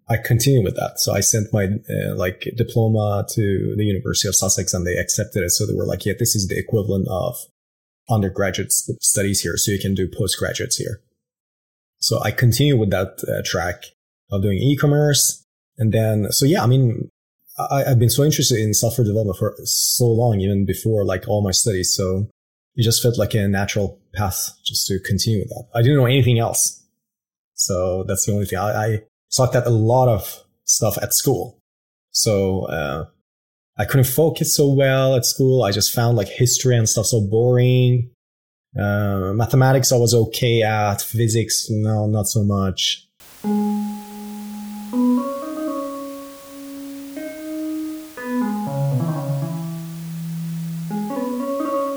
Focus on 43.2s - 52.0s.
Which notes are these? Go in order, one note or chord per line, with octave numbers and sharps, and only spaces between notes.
G#3
B3
C#4
D#4
D#4
C#4
D#4
B3
G#3
C#3
B2
E3
D#3
C#3
E3
G#3
C#4
B3
C#4
D#4
C#4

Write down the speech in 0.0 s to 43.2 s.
I continued with that. So I sent my uh, like diploma to the University of Sussex, and they accepted it. So they were like, "Yeah, this is the equivalent of undergraduate studies here, so you can do postgraduates here." So I continued with that uh, track of doing e-commerce, and then so yeah, I mean, I, I've been so interested in software development for so long, even before like all my studies. So it just felt like a natural path just to continue with that. I didn't know anything else. So that's the only thing. I, I sucked at a lot of stuff at school. So, uh, I couldn't focus so well at school. I just found like history and stuff so boring. Uh, mathematics I was okay at. Physics, no, not so much.